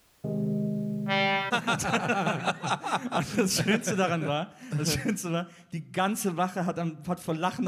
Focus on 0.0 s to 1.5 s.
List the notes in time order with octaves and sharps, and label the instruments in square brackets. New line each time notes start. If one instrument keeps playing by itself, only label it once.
[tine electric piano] C3 D#3 G#3
[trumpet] G3